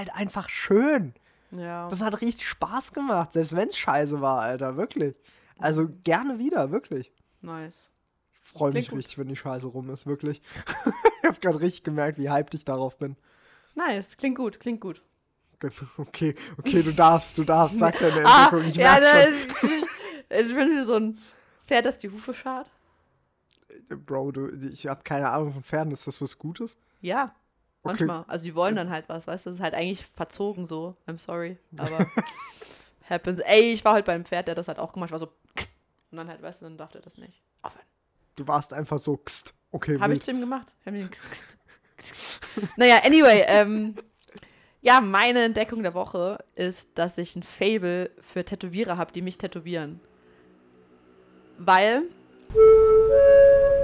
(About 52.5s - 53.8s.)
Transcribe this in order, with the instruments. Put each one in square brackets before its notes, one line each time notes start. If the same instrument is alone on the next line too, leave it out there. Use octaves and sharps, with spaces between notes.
[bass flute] A4
C#5